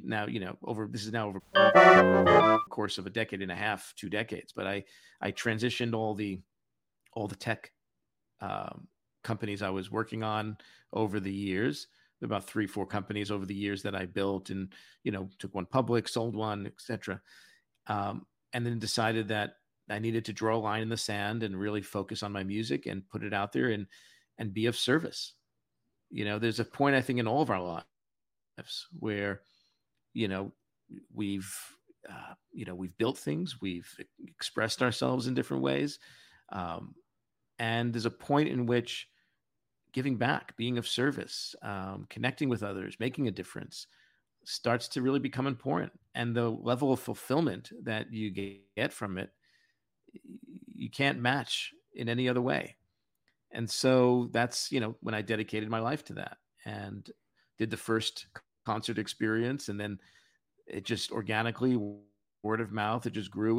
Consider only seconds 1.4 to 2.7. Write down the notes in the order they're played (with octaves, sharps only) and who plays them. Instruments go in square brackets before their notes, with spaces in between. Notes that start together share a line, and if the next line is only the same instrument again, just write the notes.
[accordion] A2 G3 [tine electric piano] C#5 D5 G6
[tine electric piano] F3 F#3 [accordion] F#4 D5 E5
[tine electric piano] F#2 C5
[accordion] G3
[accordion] A#2 D3 G#4 [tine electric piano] F3 D5 D#5
[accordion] A2 E4 [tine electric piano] D6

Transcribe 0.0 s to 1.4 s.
now, you know, over this is now over